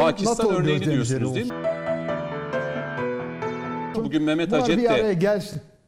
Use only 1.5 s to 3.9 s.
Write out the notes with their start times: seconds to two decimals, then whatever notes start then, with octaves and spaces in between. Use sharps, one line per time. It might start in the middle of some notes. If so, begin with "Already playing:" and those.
Already playing: E2 E3 D5
1.64 E3 E5
1.86 E2 E5
2.08 D2 D5
2.31 D3
2.53 D2 C5
2.76 D2
2.97 B2 B4
3.19 E2
3.42 B2 A4
3.64 E2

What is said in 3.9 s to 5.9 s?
olsun. Bugün Mehmet Bunlar Hacet bir de- gelsin.